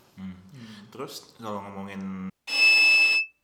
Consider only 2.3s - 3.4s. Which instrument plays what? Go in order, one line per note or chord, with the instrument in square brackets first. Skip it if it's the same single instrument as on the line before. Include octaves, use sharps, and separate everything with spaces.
[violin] E7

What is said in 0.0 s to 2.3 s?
Hmm. Terus kalau ngomongin